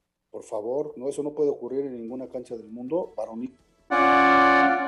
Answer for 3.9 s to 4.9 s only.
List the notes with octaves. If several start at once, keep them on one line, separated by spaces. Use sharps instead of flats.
C#4 F4 D5 F#5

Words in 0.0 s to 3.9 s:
Por favor, no, eso no puede ocurrir en ninguna cancha del mundo, varonil.